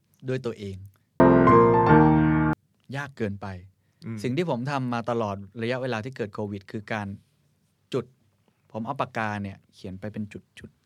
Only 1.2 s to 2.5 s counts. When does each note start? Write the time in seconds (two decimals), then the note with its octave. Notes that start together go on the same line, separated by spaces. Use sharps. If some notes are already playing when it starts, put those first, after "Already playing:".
Already playing: C2 C3 F3 A3 C4 A#5
1.47 A#2 F3 A#3 C6
1.74 A5
1.86 D#2 D#3 A#3 A5